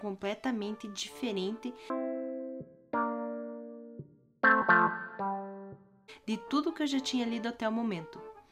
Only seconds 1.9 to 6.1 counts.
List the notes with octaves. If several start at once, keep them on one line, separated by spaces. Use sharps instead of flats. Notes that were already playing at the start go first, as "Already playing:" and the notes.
Already playing: C4 E4
A#3 D4
A3 C4
F3 A3
G3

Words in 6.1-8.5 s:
de tudo que eu já tinha lido até o momento.